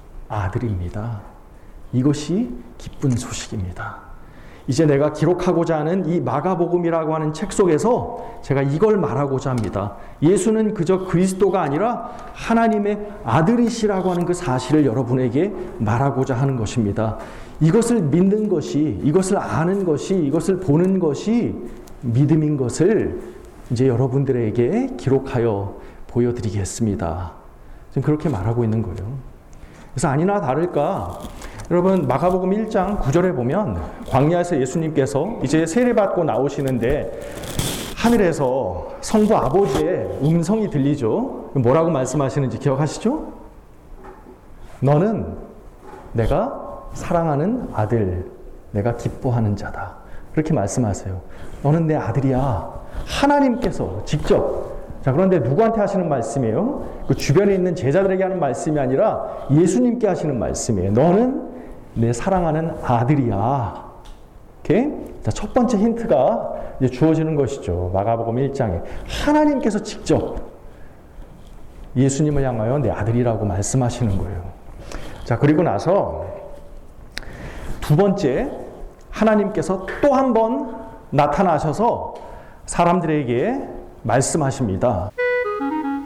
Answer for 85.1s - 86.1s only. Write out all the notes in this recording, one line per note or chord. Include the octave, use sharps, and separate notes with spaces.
B4
G#4
C#4
D#4
C#4